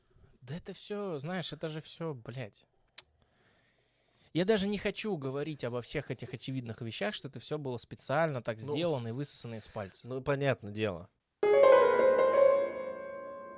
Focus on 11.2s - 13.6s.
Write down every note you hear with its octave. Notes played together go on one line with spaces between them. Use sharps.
G#4
C#5
C5
B4
A#4
B4
C5
C5
C#5
C5